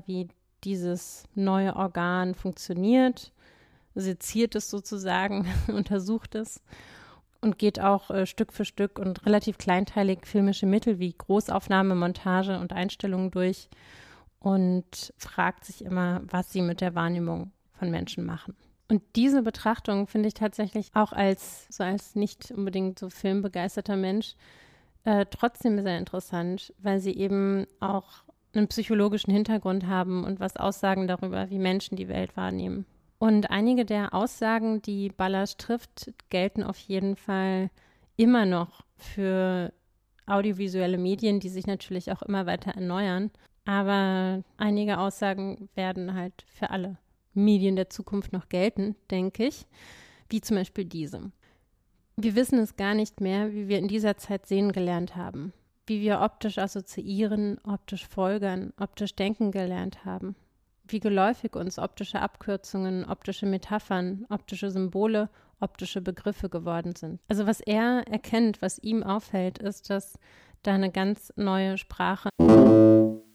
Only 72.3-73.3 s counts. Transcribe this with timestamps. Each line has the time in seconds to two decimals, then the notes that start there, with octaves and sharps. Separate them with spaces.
72.39 E2
72.48 A2
72.57 C3
72.65 A2